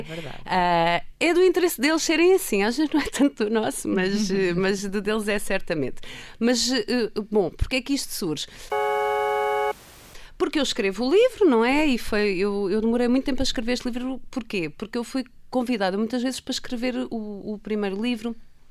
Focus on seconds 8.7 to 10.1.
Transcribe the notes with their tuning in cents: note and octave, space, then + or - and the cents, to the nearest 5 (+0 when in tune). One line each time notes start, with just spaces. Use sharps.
G#4 +20 C#5 +0 F#5 +0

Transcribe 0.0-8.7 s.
É verdade. Ah, é do interesse deles serem assim, às vezes não é tanto do nosso, mas, eh, mas do deles é certamente. Mas, eh, bom, porque é que isto surge?